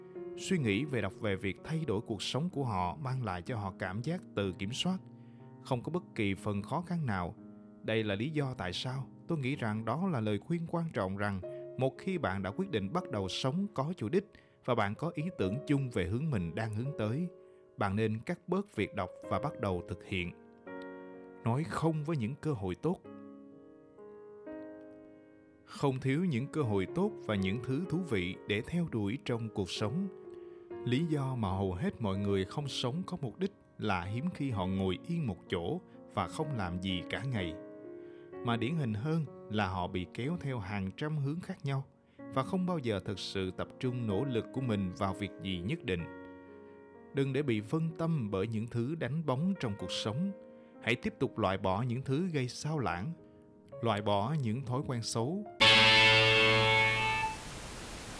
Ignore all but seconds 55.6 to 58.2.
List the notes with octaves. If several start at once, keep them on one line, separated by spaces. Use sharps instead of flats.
A4 C#5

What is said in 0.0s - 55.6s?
Suy nghĩ về đọc về việc thay đổi cuộc sống của họ mang lại cho họ cảm giác tự kiểm soát. Không có bất kỳ phần khó khăn nào. Đây là lý do tại sao tôi nghĩ rằng đó là lời khuyên quan trọng rằng một khi bạn đã quyết định bắt đầu sống có chủ đích và bạn có ý tưởng chung về hướng mình đang hướng tới, bạn nên cắt bớt việc đọc và bắt đầu thực hiện nói không với những cơ hội tốt. Không thiếu những cơ hội tốt và những thứ thú vị để theo đuổi trong cuộc sống. Lý do mà hầu hết mọi người không sống có mục đích là hiếm khi họ ngồi yên một chỗ và không làm gì cả ngày. Mà điển hình hơn là họ bị kéo theo hàng trăm hướng khác nhau và không bao giờ thực sự tập trung nỗ lực của mình vào việc gì nhất định. Đừng để bị phân tâm bởi những thứ đánh bóng trong cuộc sống hãy tiếp tục loại bỏ những thứ gây sao lãng, loại bỏ những thói quen xấu